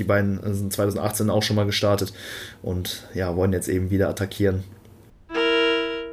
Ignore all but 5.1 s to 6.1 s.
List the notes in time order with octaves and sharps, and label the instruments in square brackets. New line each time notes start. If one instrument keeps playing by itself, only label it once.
[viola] E4 A#4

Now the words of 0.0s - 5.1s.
Die beiden sind 2018 auch schon mal gestartet und ja, wollen jetzt eben wieder attackieren